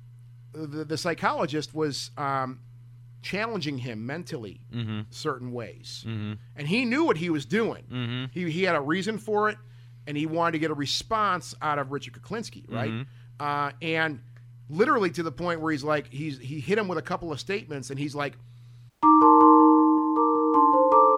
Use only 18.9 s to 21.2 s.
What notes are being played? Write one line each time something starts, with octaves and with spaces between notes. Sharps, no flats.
D#4 A#5 D6
A#4 A5 C6
D#4 A5 C6
D#4
D#4
D#4
A#4 A#5 D6
D#4
D4 A5 C6
C5
A4 A#5 D6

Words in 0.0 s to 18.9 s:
the, the psychologist was um, challenging him mentally mm-hmm. certain ways, mm-hmm. and he knew what he was doing. Mm-hmm. He he had a reason for it, and he wanted to get a response out of Richard Kuklinski, right? Uh, and literally to the point where he's like, he's he hit him with a couple of statements, and he's like,